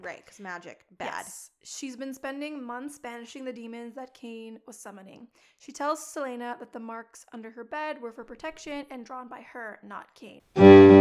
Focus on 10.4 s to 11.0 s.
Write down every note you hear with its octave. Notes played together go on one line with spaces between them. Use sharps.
G2 G3